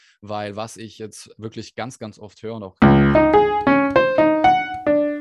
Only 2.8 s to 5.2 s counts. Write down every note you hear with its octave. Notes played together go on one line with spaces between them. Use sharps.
C#2
D#4
G#4
C#4
C5
D#4
F#5
D4